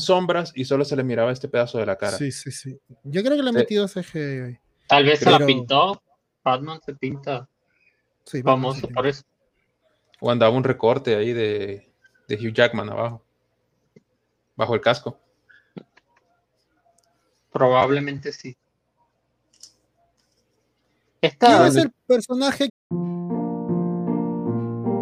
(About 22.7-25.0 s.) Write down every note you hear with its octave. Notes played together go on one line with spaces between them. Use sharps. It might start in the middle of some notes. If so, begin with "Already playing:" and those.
F3
A#3 D4
F3
A#3 D4
A#2
G3 A#3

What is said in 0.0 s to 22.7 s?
sombras y solo se le miraba este pedazo de la cara. Sí, sí, sí. Yo creo que le ha metido CGI. Tal vez se la pintó. Batman se pinta. Sí, famoso por eso. O andaba un recorte ahí de, Hugh Jackman abajo, bajo el casco. Probablemente sí. ¿Quién es el personaje